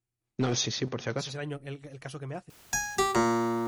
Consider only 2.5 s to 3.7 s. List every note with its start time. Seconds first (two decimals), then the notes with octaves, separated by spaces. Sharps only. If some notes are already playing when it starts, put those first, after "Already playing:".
2.73 G#5
2.99 G4
3.15 A#2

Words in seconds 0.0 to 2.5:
No, sí, sí, por si Ese acaso. es el, año, el, el caso que me hace.